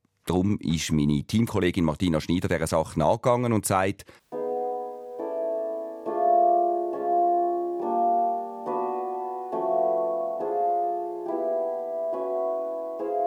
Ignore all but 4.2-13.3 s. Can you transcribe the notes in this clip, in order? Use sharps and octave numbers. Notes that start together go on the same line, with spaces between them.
B3 D#4 G#4
C#4 E4 A4 D5
A3 D4 F4 G#4
G#3 C#4 F4
G3 A#3 D4
B3 D4 F#4 B4
F3 A3 C#4 F#4
D4 F4 G#4 C5
B3 E4 G4
C#4 F#4 B4 E5
E4 G#4 C5 F5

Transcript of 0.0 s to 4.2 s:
Darum ist meine Teamkollegin Martina Schneider dieser Sache nachgegangen und sagt,